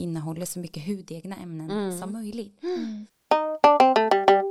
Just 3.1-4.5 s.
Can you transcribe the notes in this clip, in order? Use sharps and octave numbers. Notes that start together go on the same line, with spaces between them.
D#4
D4
C4
A3
G3
G3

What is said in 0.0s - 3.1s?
innehåller så mycket hudegna ämnen mm. som möjligt. Mm.